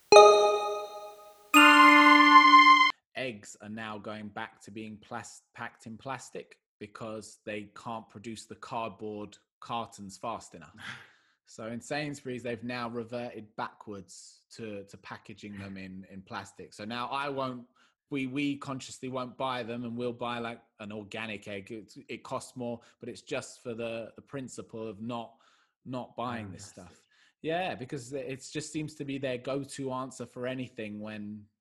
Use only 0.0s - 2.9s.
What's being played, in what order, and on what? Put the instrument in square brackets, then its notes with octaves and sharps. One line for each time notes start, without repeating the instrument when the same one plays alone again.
[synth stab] G#4 D#5
[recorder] D4 [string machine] C6 [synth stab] D#6 F6